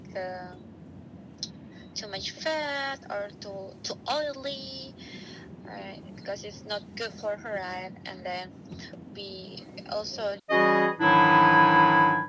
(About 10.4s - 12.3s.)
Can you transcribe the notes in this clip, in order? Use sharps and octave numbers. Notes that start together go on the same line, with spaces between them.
E3 G3 C#4 F#4 G#4 D#5
G#2 D#3 E3 F#3 D4 E4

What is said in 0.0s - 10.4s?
um, too much fat or too too oily, right? Because it's not good for her, right? And then we also